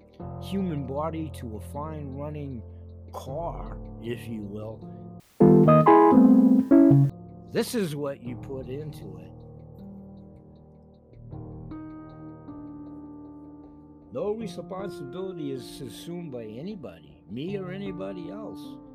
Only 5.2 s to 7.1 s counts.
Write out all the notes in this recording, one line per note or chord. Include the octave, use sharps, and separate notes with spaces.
D#3 G3 B3 F4 A4
D#3 A#3 D#5 D#6
E4 G#4 G#5 B5 C6
G3 A3 B3 C4
C#4 E4
C#3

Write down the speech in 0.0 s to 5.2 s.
human body to a fine running car, if you will,